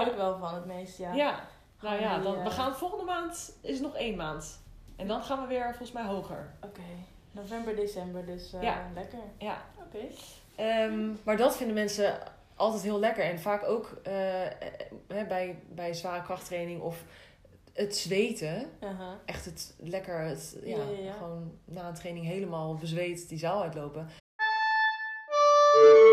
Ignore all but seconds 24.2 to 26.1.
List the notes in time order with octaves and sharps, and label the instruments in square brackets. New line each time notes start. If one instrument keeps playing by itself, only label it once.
[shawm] A5
D5
[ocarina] A4
[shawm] C#6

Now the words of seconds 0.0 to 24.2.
hou ik wel van het meest, ja. Ja, nou ja, dan, eh, we gaan volgende maand, is nog één maand. En dan gaan we weer volgens mij hoger. Oké. November, december, dus eh, Ja. lekker. Ja. Oké. Ehm, maar dat vinden mensen altijd heel lekker. En vaak ook eh, eh, eh, bij, bij zware krachttraining of het zweten. Echt het lekker, het, ja, Ja, ja, ja. gewoon na een training helemaal bezweet die zaal uitlopen.